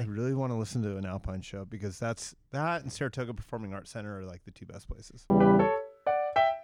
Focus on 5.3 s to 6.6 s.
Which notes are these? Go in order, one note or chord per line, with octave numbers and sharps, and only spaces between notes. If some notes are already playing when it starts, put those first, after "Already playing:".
Already playing: E2 C#3 G3
G4 B4
A4 C#5
D5 F#5
E5 G5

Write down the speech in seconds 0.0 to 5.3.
I really want to listen to an Alpine show because that's that and Saratoga Performing Arts Center are like the two best places.